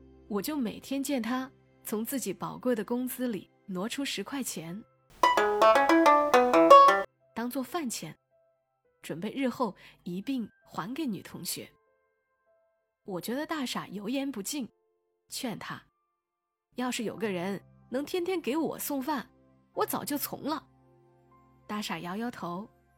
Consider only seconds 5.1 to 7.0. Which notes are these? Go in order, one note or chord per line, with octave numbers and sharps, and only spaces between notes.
B5
G#3
A3
C#4
E4
D4
B3
E3
C#5
G3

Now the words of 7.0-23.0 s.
当做饭钱，准备日后一并还给女同学。我觉得大傻油盐不进，劝他，要是有个人能天天给我送饭，我早就从了。大傻摇摇头，